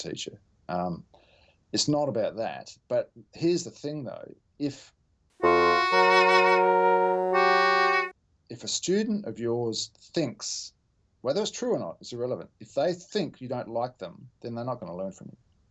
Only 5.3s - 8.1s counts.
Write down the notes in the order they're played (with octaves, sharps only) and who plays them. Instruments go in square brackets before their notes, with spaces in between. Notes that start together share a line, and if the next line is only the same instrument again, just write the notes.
[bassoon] F2 [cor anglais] F4 [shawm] F#4
[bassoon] F#3 [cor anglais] A#4
[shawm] F#4 [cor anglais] G4